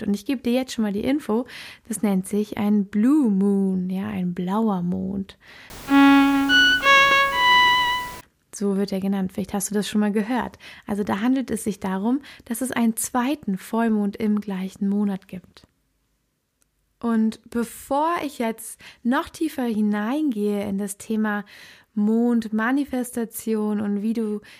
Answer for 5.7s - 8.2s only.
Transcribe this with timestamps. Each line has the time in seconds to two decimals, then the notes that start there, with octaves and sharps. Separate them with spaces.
5.90 C#4
6.50 F#6
6.84 C#5
7.36 B5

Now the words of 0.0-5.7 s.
Und ich gebe dir jetzt schon mal die Info, das nennt sich ein Blue Moon, ja, ein blauer Mond.